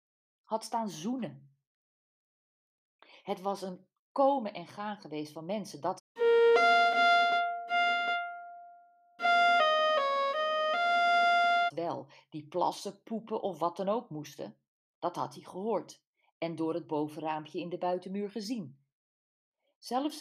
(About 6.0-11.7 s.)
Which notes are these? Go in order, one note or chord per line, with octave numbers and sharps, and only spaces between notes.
A#4
F5
F5
F5
F5
D#5
C#5
D#5
F5